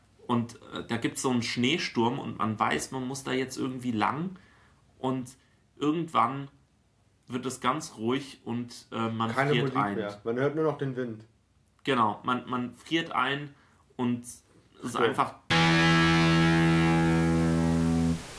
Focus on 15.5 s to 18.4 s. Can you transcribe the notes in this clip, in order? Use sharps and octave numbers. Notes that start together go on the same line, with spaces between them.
E2 E3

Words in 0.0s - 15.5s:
und äh, da gibt es so einen Schneesturm und man weiß, man muss da jetzt irgendwie lang und irgendwann wird es ganz ruhig und äh, man Keine friert Musik ein. mehr. Man hört nur noch den Wind. Genau, man, man friert ein und es ist Stirbt. einfach,